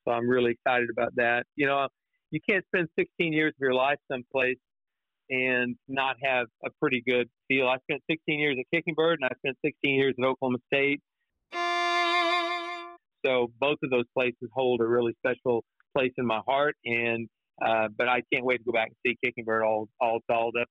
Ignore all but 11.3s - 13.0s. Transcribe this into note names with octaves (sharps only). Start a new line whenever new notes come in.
F4 D6